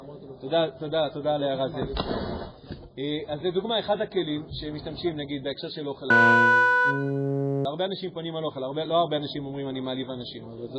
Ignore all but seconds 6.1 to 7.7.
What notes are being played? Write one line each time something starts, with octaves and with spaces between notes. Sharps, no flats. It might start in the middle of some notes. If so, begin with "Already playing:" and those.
Already playing: A#2 B4
C#3